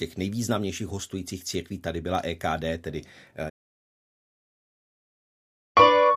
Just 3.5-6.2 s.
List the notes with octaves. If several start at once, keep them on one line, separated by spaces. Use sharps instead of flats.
D4 B4 D5 C#6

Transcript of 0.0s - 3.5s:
těch nejvýznamnějších hostujících církví tady byla EKD, tedy eh,